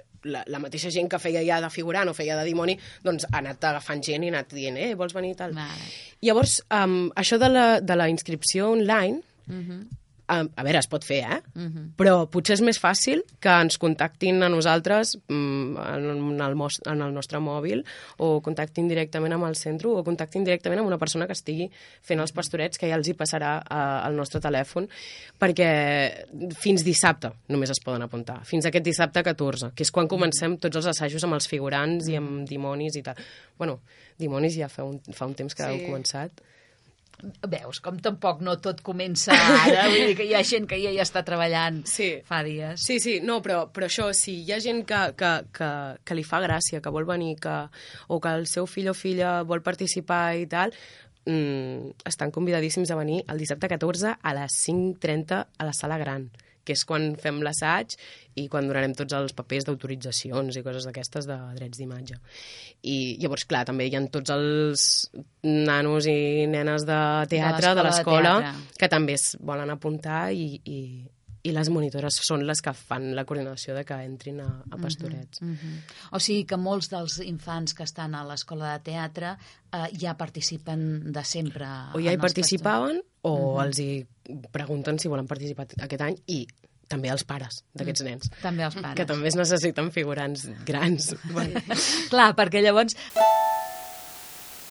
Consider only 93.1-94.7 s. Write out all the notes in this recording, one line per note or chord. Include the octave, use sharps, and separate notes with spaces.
E5 F#5 A5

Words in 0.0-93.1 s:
la, la mateixa gent que feia ja de figurant o feia de dimoni, doncs ha anat agafant gent i ha anat dient, eh, vols venir i tal. Vale. Llavors, um, això de la, de la inscripció online, -hmm. Um, a veure, es pot fer, eh? Mhm. Però potser és més fàcil que ens contactin a nosaltres mm, en, el, en el nostre mòbil o contactin directament amb el centre o contactin directament amb una persona que estigui fent els pastorets que ja els hi passarà eh, el nostre telèfon perquè fins dissabte només es poden apuntar, fins aquest dissabte 14 que és quan comencem tots els assajos amb els figurants i amb dimonis i tal bueno, dimonis ja fa un, fa un temps que Sí. heu començat Veus, com tampoc no tot comença ara, vull dir que hi ha gent que ja hi està treballant sí. fa dies. Sí, sí, no, però, però això, si hi ha gent que, que, que, que li fa gràcia, que vol venir, que, o que el seu fill o filla vol participar i tal, mm, estan convidadíssims a venir el dissabte 14 a les 5.30 a la sala gran que és quan fem l'assaig i quan donarem tots els papers d'autoritzacions i coses d'aquestes de drets d'imatge. I llavors, clar, també hi ha tots els nanos i nenes de teatre, de l'escola que també es volen apuntar i, i, i les monitores són les que fan la coordinació de que entrin a, a pastorets. Mm -hmm. O sigui que molts dels infants que estan a l'escola de teatre eh, ja participen de sempre. O ja hi participaven o Mhm. els hi pregunten si volen participar aquest any i també els pares d'aquests Mm. nens. També els pares. Que també es necessiten figurants grans. Bueno. Clar, perquè llavors,